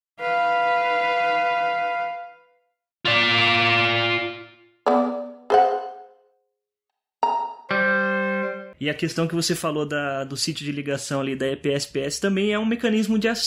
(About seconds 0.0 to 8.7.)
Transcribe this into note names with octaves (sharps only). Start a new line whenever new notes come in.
B4 F5
F4 D5
B3 D5
G#4 C5 F#5
A#5
G3 C5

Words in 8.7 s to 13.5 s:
E a questão que você falou da, do sítio de ligação ali da EPSPS também é um mecanismo de,